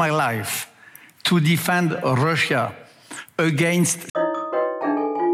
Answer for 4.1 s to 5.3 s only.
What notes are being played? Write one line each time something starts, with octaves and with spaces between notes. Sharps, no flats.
D#4 E4 C#5 D#5 D#6
D#6
F#4 B4 C#5 D#5 G5
D4 D#4 G#4 E5 G5 A5
A4 G#5
F4 G#5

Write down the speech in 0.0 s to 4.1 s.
my life to defend Russia against